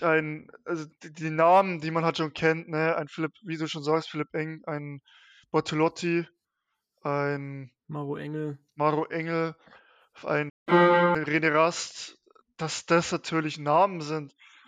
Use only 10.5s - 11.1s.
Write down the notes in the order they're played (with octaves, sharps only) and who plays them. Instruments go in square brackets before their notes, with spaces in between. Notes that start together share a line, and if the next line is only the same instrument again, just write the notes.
[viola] F3